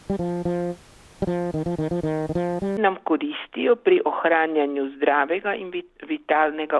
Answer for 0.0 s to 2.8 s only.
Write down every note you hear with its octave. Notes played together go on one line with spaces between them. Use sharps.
G3
F3
F3
G3
F3
D#3
F3
D#3
F3
D#3
D#3
F3
G3